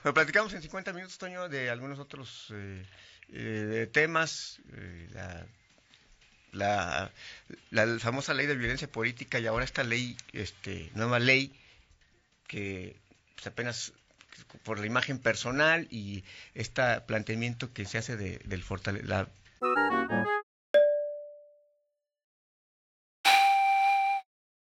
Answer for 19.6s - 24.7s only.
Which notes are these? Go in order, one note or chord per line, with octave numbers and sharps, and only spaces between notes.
B3 F#4 D#6 E6
G2 D4 A#4 G#5 A#5 F6
C2 A#3 C#4 F#4
F2 A2 G3 A#3 D#4 G#5
G#4
D5
G5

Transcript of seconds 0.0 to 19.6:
Bueno, platicamos en 50 minutos, Toño, de algunos otros eh, eh, temas. eh, la, la, la famosa ley de violencia política y ahora esta ley, este, nueva ley, que pues, apenas por la imagen personal y este planteamiento que se hace de del fortale- la